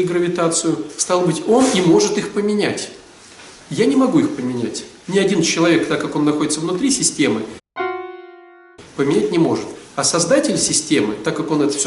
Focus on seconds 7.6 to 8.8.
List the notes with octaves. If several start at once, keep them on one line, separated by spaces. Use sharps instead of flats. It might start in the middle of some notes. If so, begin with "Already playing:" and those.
F4 F#4 F5 F#5 C6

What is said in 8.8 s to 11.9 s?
поменять не может. А создатель системы, так как он это все